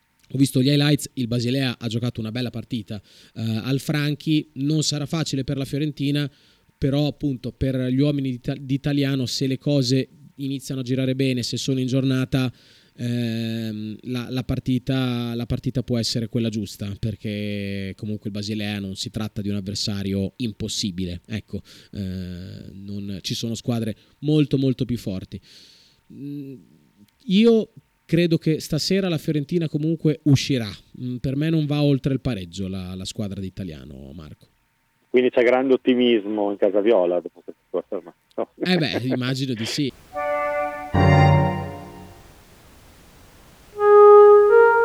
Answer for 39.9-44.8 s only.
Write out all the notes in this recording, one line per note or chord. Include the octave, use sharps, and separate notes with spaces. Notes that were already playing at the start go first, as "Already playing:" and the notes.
D4 F#5
C#2 F#2 B2 D3 F4 F5 G5 A#5
G#4
A#4